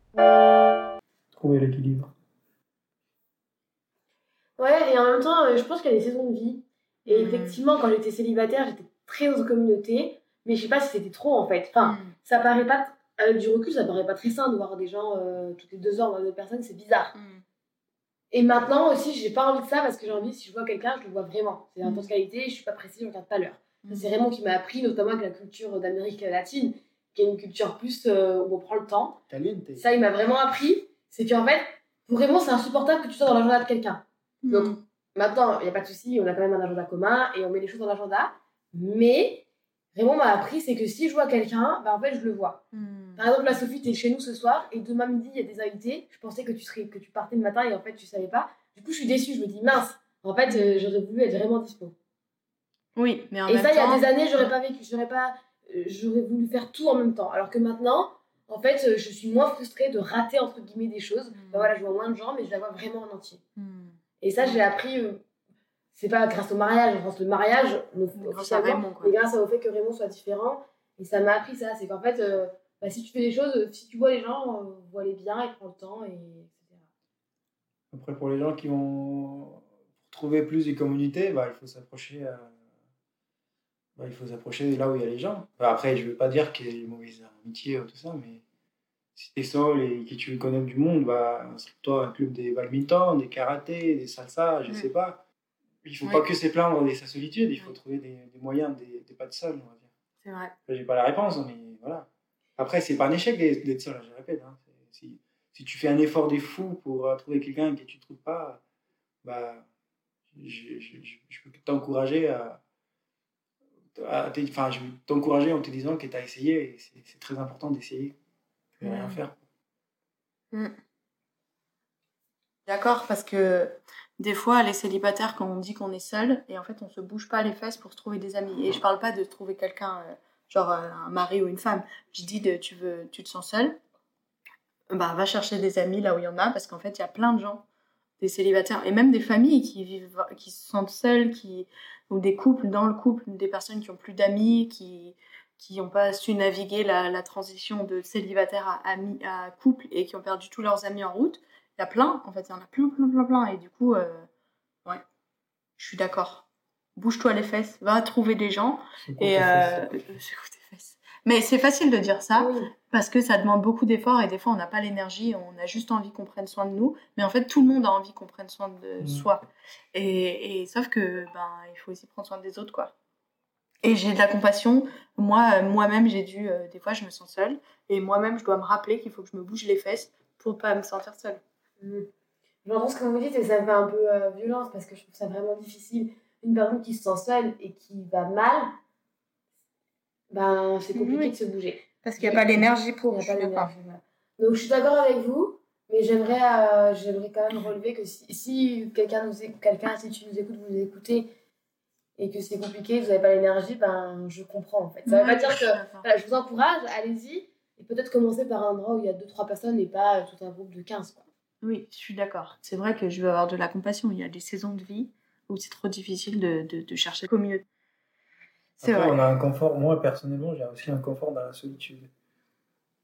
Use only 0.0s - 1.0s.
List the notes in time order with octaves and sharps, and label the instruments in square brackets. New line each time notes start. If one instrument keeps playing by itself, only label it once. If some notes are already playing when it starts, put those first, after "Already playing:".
[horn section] A3 F4 D5 G5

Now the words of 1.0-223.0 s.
Trouver l'équilibre. Ouais, et en même temps, euh, je pense qu'il y a des saisons de vie. Et Mhm. effectivement, quand j'étais célibataire, j'étais très en communauté. Mais je sais pas si c'était trop en fait. Enfin, ça paraît pas, avec du recul, ça paraît pas très sain de voir des gens euh, toutes les deux heures voir d'autres personnes, c'est bizarre. Hmm. Et maintenant aussi, j'ai pas envie de ça parce que j'ai envie, si je vois quelqu'un, je le vois vraiment. C'est Mm. intense qualité, je suis pas précise, je regarde pas l'heure. Ça. C'est Raymond qui m'a appris, notamment avec la culture d'Amérique latine, qui est une culture plus euh, où on prend le temps. Caliente. Ça, il m'a vraiment appris. C'est qu'en fait, pour Raymond, c'est insupportable que tu sois dans l'agenda de quelqu'un. Donc, Maintenant, il n'y a pas de souci, on a quand même un agenda commun et on met les choses dans l'agenda. Mais Raymond m'a appris, c'est que si je vois quelqu'un, bah en fait, je le vois. Hmm. Par exemple, là, Sophie, t'es chez nous ce soir et demain midi, il y a des invités. Je pensais que tu, serais, que tu partais le matin et en fait, tu savais pas. Du coup, je suis déçue. Je me dis, mince, en fait, euh, j'aurais voulu être vraiment dispo. Oui, mais en et même ça, il y a des années, j'aurais pas vécu. J'aurais pas. euh, j'aurais voulu faire tout en même temps. Alors que maintenant, en fait, euh, je suis moins frustrée de rater, entre guillemets, des choses. Hmm. Bah voilà, je vois moins de gens, mais je la vois vraiment en entier. Hmm. Et ça, j'ai appris. euh, c'est pas grâce au mariage, grâce au mariage, le- Grâce à Raymond, quoi. mais grâce au fait que Raymond soit différent. Et ça m'a appris ça. C'est qu'en fait, euh, bah, si tu fais des choses, euh, si tu vois les gens, euh, vois-les bien et prends le temps, et etc. Après, pour les gens qui vont pour trouver plus de communauté, bah, il faut s'approcher. bah, il faut s'approcher là où il y a les gens. Bah, après, je veux pas dire qu'il y a une mauvaise amitié ou tout ça, mais si tu es seul et que tu veux connaître du monde, bah, inscris-toi à un club des badminton, des karaté, des salsa, je Mm. sais pas. Il faut pas que se plaindre de sa solitude, il faut trouver des, des moyens de de pas être seul, on va dire. C'est vrai. J'ai pas la réponse, mais voilà. Après, c'est pas un échec d'être seul, je répète. hein. Si, si tu fais un effort des fous pour euh, trouver quelqu'un que tu trouves pas, bah, je, je, je- je peux que t'encourager à. Enfin, je t'encourager en te disant que tu as essayé, et c'est très important d'essayer, rien Mm. faire. D'accord, parce que des fois, les célibataires, quand on dit qu'on est seul, et en fait, on se bouge pas les fesses pour se trouver des amis. Et je parle pas de trouver quelqu'un, euh, genre euh, un mari ou une femme. Je dis de, tu veux, tu te sens seul, bah, va chercher des amis là où il y en a, parce qu'en fait, il y a plein de gens, des célibataires, et même des familles qui vivent, qui se sentent seules, qui, ou des couples dans le couple, des personnes qui ont plus d'amis, qui, qui n'ont pas su naviguer la, la transition de célibataire à, ami, à couple et qui ont perdu tous leurs amis en route. Il y a plein, en fait, il y en a plein, plein, plein, plein. Et du coup, euh, ouais, je suis d'accord. Bouge-toi les fesses, va trouver des gens. Et euh, fesses. Mais c'est facile de dire ça Oui. parce que ça demande beaucoup d'efforts et des fois on n'a pas l'énergie, on a juste envie qu'on prenne soin de nous. Mais en fait, tout le monde a envie qu'on prenne soin de Mm. soi. Et, et sauf que ben il faut aussi prendre soin des autres quoi. Et j'ai de la compassion. Moi, euh, moi-même, j'ai dû euh, des fois je me sens seule et moi-même je dois me rappeler qu'il faut que je me bouge les fesses pour pas me sentir seule. Mm. J'entends ce que vous dites et ça me fait un peu euh, violence parce que je trouve ça vraiment difficile. Une personne qui se sent seule et qui va mal, ben c'est compliqué Oui. de se bouger. Parce qu'il n'y a pas l'énergie pour. je pas voilà. Donc je suis d'accord avec vous, mais j'aimerais euh, j'aimerais quand même relever que si, si quelqu'un nous quelqu'un si tu nous écoutes, vous nous écoutez et que c'est compliqué, vous n'avez pas l'énergie, ben je comprends en fait. Ça veut pas dire que voilà, je vous encourage, allez-y et peut-être commencer par un endroit où il y a 2-3 personnes et pas tout un groupe de 15 quoi. Oui, je suis d'accord. C'est vrai que je veux avoir de la compassion. Il y a des saisons de vie où c'est trop difficile de, de, de chercher communauté. C'est Après, vrai. on a un confort. Moi, personnellement, j'ai aussi un confort dans la solitude.